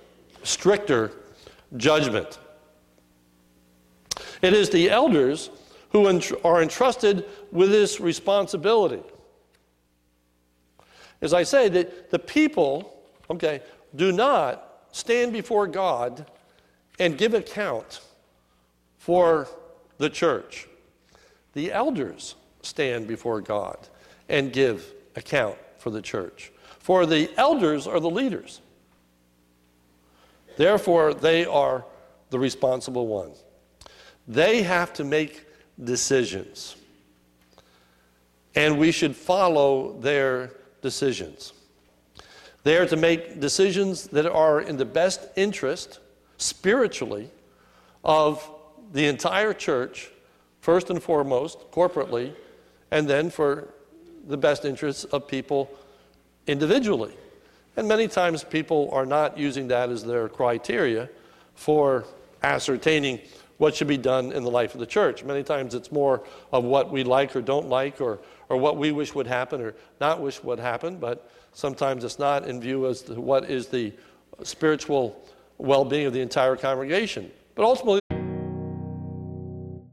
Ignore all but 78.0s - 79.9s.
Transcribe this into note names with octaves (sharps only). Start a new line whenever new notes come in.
F#2 B2 D#3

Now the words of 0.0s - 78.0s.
stricter judgment. It is the elders who are entrusted with this responsibility. As I say, that the people, okay, do not stand before God and give account for the church. The elders stand before God and give account for the church. For the elders are the leaders. Therefore, they are the responsible ones. They have to make decisions. And we should follow their decisions. They are to make decisions that are in the best interest, spiritually, of the entire church, first and foremost, corporately, and then for the best interests of people individually. And many times people are not using that as their criteria for ascertaining what should be done in the life of the church. Many times it's more of what we like or don't like or, or what we wish would happen or not wish would happen, but sometimes it's not in view as to what is the spiritual well being of the entire congregation. But ultimately,